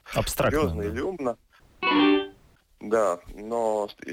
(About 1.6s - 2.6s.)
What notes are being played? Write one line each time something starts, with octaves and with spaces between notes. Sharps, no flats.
D4 F#4 G4 A#4 B4